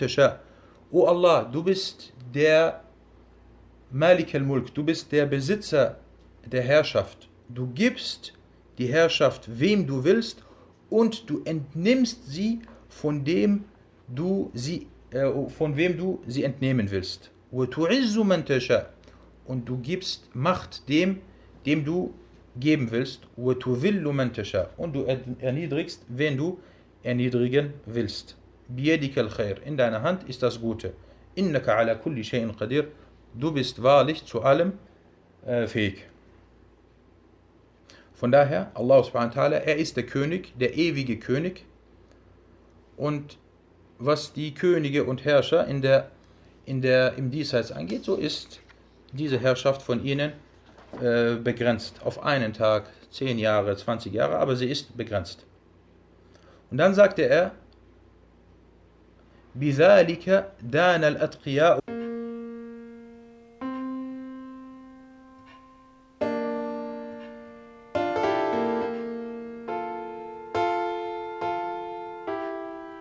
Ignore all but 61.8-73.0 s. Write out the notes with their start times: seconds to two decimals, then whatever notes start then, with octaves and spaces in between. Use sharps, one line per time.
61.88 A#3
63.61 C4
66.21 A#3 D4
67.95 D4 F4
68.16 A4
68.23 E4 G4
68.53 A#3
68.81 A#3
69.68 F4 A4
70.55 F4 A4
71.41 F4 A4
72.27 E4 G4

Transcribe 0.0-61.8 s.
تشاء O Allah, du bist der Malik al-Mulk, du bist der Besitzer der Herrschaft. Du gibst die Herrschaft wem du willst und du entnimmst sie von dem du sie äh, von wem du sie entnehmen willst. Und du gibst Macht dem, dem du geben willst, und du erniedrigst, wen du erniedrigen willst. In deiner Hand ist das Gute. Du bist wahrlich zu allem äh, fähig. Von daher, Allah subhanahu wa ta'ala, er ist der König, der ewige König. Und was die Könige und Herrscher in der, in der, im Diesseits angeht, so ist diese Herrschaft von ihnen äh, begrenzt. Auf einen Tag, 10 Jahre, 20 Jahre, aber sie ist begrenzt. Und dann sagte er, بذلك دان الأتقياء